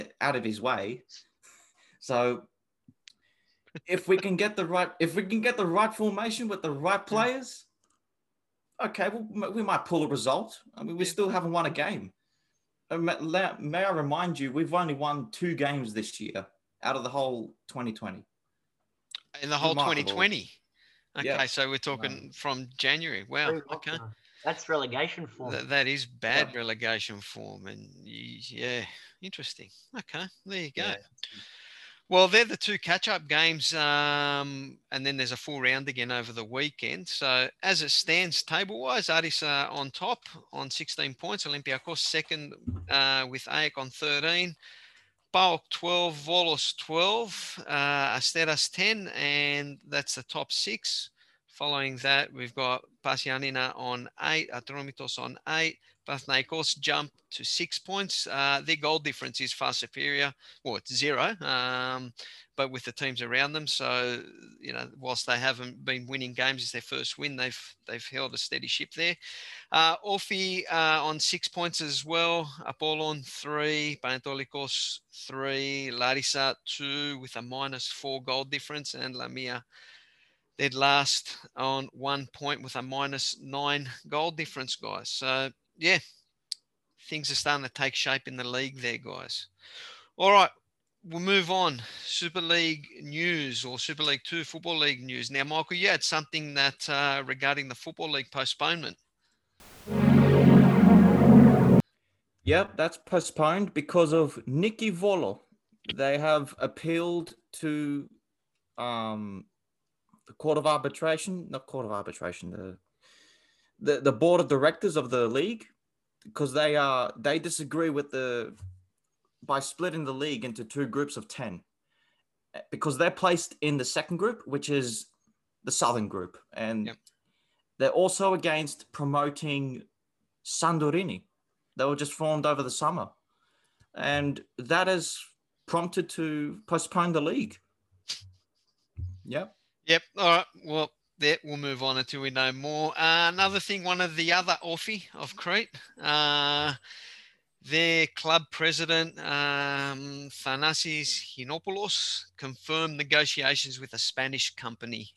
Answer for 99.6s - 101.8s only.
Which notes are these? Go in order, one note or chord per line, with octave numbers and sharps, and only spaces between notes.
F2 C#3 F#3 G#3 A#3
G#3 A#3
A3 B3
E2 B2 F#3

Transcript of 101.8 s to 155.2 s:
Yep, that's postponed because of Nicky Volo. They have appealed to um, the Court of Arbitration, not Court of Arbitration, the the, the board of directors of the league, because they are they disagree with the by splitting the league into two groups of ten, because they're placed in the second group, which is the southern group, and yep. they're also against promoting Santorini. They were just formed over the summer, and that has prompted to postpone the league. Yep. Yep. All right. Well, there we'll move on until we know more. Uh, another thing, one of the other OFI of Crete, uh, their club president, um, Thanasis Hinopoulos, confirmed negotiations with a Spanish company.